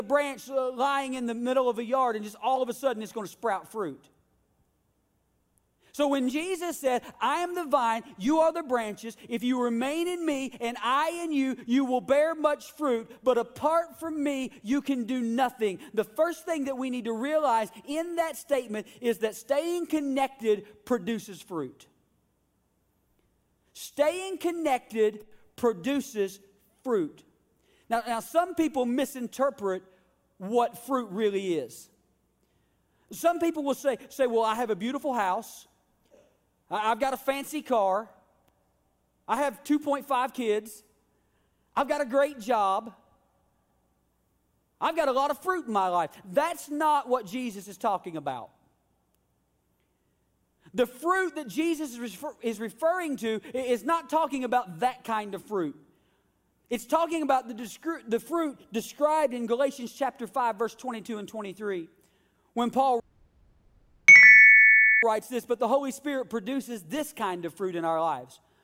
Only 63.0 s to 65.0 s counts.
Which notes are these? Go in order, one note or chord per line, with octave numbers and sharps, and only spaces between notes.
C#7
B6
A6